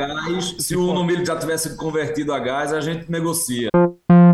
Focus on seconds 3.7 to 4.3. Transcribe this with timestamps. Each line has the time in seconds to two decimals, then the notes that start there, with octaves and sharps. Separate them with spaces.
3.74 F3
4.09 F3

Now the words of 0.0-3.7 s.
gás, se o Uno já tivesse sido convertido a gás, a gente negocia.